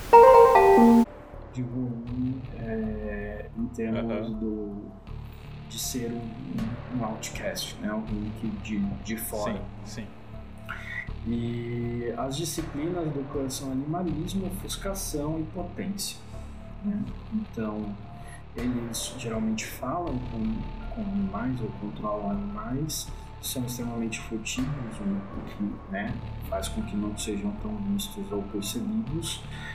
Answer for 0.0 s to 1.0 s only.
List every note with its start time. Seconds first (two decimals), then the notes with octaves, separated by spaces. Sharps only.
0.13 A#4 G5 A#5
0.23 C5 C6
0.34 A#4 G5 A#5
0.45 C5
0.55 G4 F5 A5
0.78 A#3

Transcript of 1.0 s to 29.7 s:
de ruim é, em termos uhum. do, de ser um, um outcast, né? alguém que de, de fora. Sim, sim. E as disciplinas do clã são animalismo, ofuscação e potência. Né? Então, eles geralmente falam com com animais ou controlam animais são extremamente furtivos, o que né, faz com que não sejam tão vistos ou percebidos